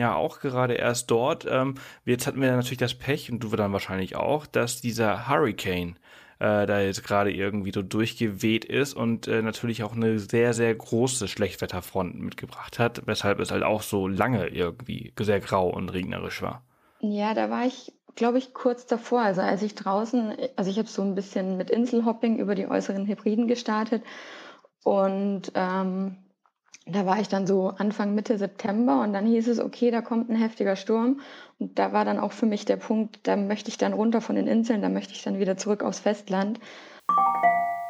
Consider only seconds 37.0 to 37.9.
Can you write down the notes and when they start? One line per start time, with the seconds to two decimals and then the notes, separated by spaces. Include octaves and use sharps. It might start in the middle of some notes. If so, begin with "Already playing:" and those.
37.09 D6
37.18 G5
37.26 A#5
37.35 G5
37.43 F5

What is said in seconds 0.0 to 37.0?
ja auch gerade erst dort. Ähm, jetzt hatten wir natürlich das Pech und du dann wahrscheinlich auch, dass dieser Hurricane äh, da jetzt gerade irgendwie so durchgeweht ist und äh, natürlich auch eine sehr, sehr große Schlechtwetterfront mitgebracht hat, weshalb es halt auch so lange irgendwie sehr grau und regnerisch war. Ja, da war ich, glaube ich, kurz davor. Also als ich draußen, also ich habe so ein bisschen mit Inselhopping über die äußeren Hebriden gestartet und ähm, da war ich dann so Anfang Mitte September und dann hieß es, okay, da kommt ein heftiger Sturm. Und da war dann auch für mich der Punkt, da möchte ich dann runter von den Inseln, da möchte ich dann wieder zurück aufs Festland.